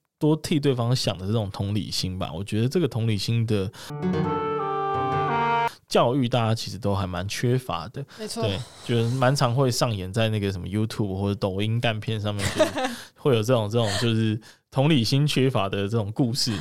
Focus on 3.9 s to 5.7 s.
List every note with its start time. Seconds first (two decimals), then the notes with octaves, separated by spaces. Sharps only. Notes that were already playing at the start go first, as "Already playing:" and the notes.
Already playing: D3
4.02 F#3
4.13 D#3
4.24 D3 A4
4.59 G4
4.94 C3
5.12 D3
5.29 A#3